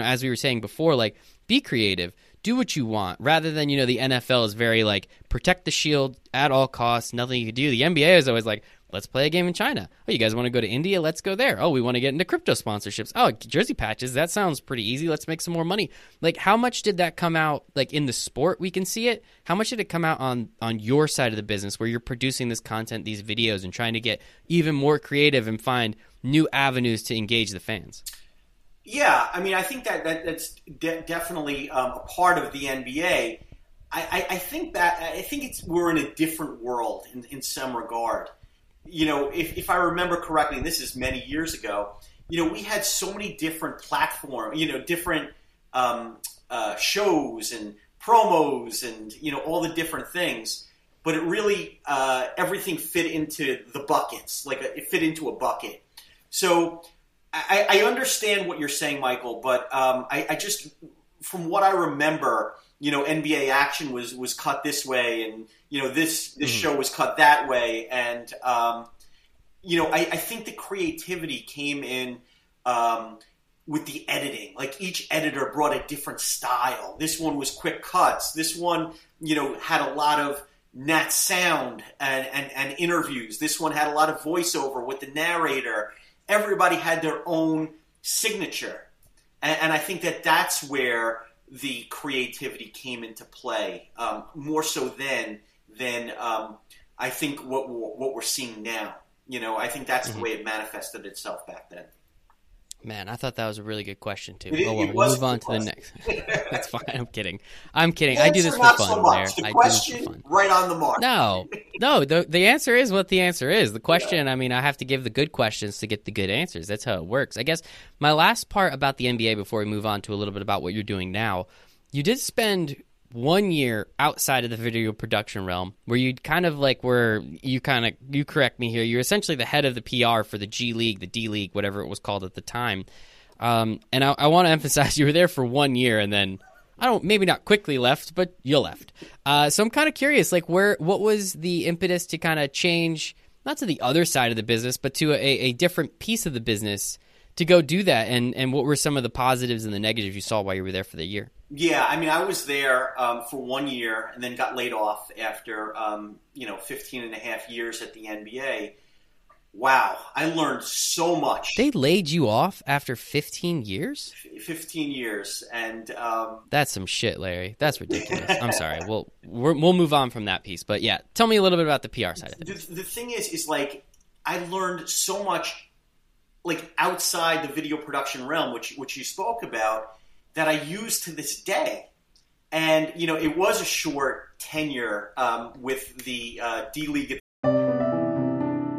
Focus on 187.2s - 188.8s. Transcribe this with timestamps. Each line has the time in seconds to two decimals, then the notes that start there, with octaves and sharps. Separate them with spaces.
187.43 C3 D5
187.68 B3
187.80 E5
187.92 E3
188.16 C3
188.40 D4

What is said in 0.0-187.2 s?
know, as we were saying before, like be creative. Do what you want. Rather than you know the NFL is very like protect the shield at all costs nothing you can do. The NBA is always like let's play a game in China. Oh you guys want to go to India? Let's go there. Oh we want to get into crypto sponsorships. Oh jersey patches that sounds pretty easy. Let's make some more money. Like how much did that come out like in the sport? We can see it. How much did it come out on on your side of the business where you're producing this content these videos and trying to get even more creative and find new avenues to engage the fans yeah, I mean, I think that, that that's de- definitely um, a part of the NBA. I, I, think that I think it's we're in a different world in, in some regard. You know, if, if I remember correctly, and this is many years ago, you know, we had so many different platforms, you know, different um, uh, shows and promos and you know all the different things. But it really uh, everything fit into the buckets, like a, it fit into a bucket. So I, I, understand what you're saying, Michael, but um, I, I, just, from what I remember, you know, NBA action was was cut this way, and you know this this mm. show was cut that way, and um, you know, I, I, think the creativity came in um, with the editing. Like each editor brought a different style. This one was quick cuts. This one, you know, had a lot of nat sound and, and, and interviews. This one had a lot of voiceover with the narrator everybody had their own signature. And, and I think that that's where the creativity came into play, um, more so then than um, I think what we're, what we're seeing now. You know, I think that's mm-hmm. the way it manifested itself back then. Man, I thought that was a really good question too. It, oh well, we'll move on to the next. That's fine. I'm kidding. I'm kidding. I do this for fun. So. The I question, right on the mark. No, no. The the answer is what the answer is. The question. Yeah. I mean, I have to give the good questions to get the good answers. That's how it works. I guess my last part about the NBA before we move on to a little bit about what you're doing now. You did spend one year outside of the video production realm where you kind of like were you kind of you correct me here you're essentially the head of the pr for the g league the d league whatever it was called at the time. Um, and i, I want to emphasize you were there for one year and then i don't maybe not quickly left but you left. Uh, so i'm kind of curious like where what was the impetus to kind of change not to the other side of the business but to a, a different piece of the business to go do that and and what were some of the positives and the negatives you saw while you were there for the year yeah, I mean, I was there um, for one year and then got laid off after, um, you know, 15 and a half years at the NBA. Wow, I learned so much. They laid you off after 15 years? 15 years. And um, that's some shit, Larry. That's ridiculous. I'm sorry. We'll, we will move on from that piece. But yeah, tell me a little bit about the PR side of it. The, the thing is, is like, I learned so much, like, outside the video production realm, which, which you spoke about that I use to this day. And you know, it was a short tenure um, with the uh, D League at